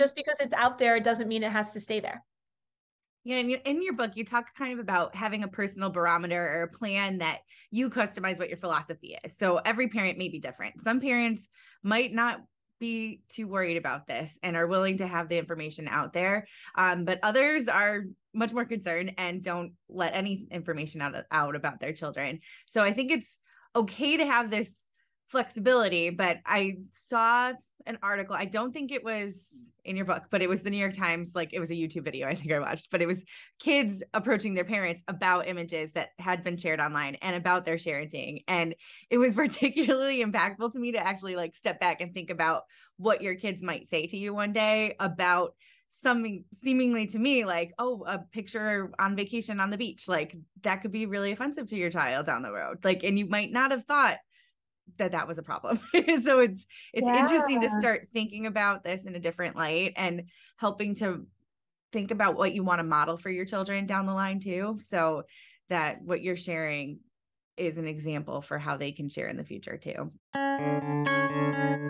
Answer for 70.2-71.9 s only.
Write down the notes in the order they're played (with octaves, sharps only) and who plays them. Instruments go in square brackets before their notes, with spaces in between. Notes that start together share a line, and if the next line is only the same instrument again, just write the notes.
[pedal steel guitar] C#4
D3
D3
C#4 C#5
D3
C#4